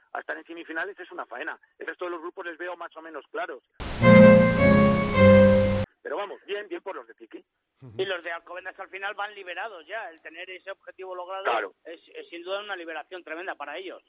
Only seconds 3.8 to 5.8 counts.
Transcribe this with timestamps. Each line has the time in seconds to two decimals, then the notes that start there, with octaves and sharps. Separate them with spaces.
4.02 A#2 F3 G#3 C5
4.58 F2 C#3 G#3 C#5
5.15 G2 G3 C5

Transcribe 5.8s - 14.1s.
Pero vamos, bien, bien por los de Y los de Alcobendas al final van liberados ya. El tener ese objetivo logrado es, es sin duda una liberación tremenda para ellos.